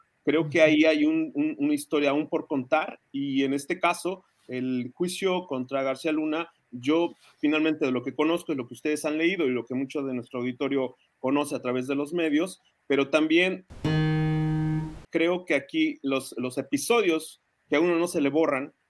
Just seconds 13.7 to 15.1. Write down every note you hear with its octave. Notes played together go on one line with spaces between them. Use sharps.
D#3